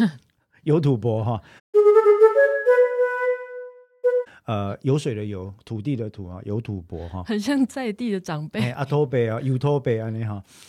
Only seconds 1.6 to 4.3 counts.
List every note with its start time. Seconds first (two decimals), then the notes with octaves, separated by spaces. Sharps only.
1.74 G#4
1.85 G#4
1.94 A4
2.05 G#4
2.20 A4
2.36 C#5
2.66 B4
2.97 B4
4.04 B4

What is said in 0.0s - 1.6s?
有土博哈，